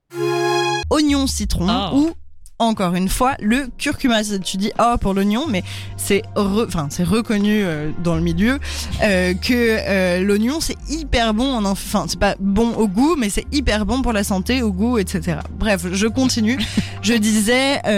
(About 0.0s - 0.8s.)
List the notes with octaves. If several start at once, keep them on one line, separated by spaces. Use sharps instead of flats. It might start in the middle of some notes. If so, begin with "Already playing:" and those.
C#3 F4 G#5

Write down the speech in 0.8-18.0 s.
oignon citron Oh. ou encore une fois le curcuma. Tu dis oh pour l'oignon, mais c'est enfin c'est reconnu euh, dans le milieu euh, que euh, l'oignon c'est hyper bon en enfin c'est pas bon au goût, mais c'est hyper bon pour la santé, au goût, etc. Bref, je continue. je disais